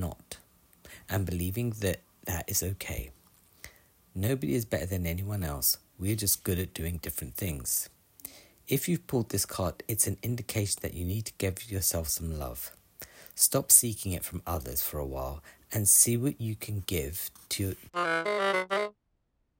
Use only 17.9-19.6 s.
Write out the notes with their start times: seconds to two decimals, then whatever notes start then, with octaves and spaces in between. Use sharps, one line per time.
17.95 F3
18.05 E3
18.25 G#3
18.39 G3
18.53 F#3
18.71 G3
18.77 G#3